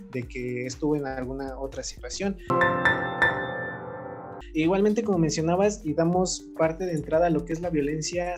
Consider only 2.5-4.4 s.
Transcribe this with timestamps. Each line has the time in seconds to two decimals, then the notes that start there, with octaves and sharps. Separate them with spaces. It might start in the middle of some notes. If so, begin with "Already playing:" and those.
Already playing: C3 F3 C6 E6
2.61 A6
2.85 A6
3.22 A6